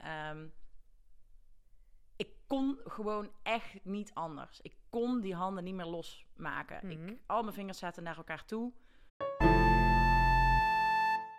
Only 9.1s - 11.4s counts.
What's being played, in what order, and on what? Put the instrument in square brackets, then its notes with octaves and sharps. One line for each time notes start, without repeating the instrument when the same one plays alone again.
[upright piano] C#5
[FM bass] F1 [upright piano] A2 E3 F3 [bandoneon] A5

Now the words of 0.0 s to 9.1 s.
ehm, ik kon gewoon echt niet anders. Ik kon die handen niet meer losmaken. Mhm. ik, al mijn vingers zaten naar elkaar toe.